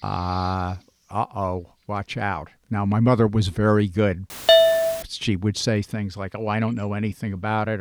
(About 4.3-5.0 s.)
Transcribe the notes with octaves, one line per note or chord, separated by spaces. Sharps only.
E5